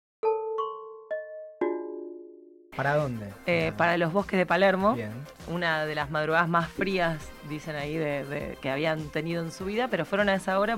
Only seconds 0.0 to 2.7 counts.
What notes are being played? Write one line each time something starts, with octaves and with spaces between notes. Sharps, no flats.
A4 A#4 C#5 A5
C6 C#6
D#5
D4 D#4 F4 F#4 G#4 D5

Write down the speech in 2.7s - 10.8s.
¿Para dónde? eh, para los bosques de Palermo Bien. una de las madrugadas más frías, dicen ahí, de, de- que habían tenido en su vida, pero fueron a esa hora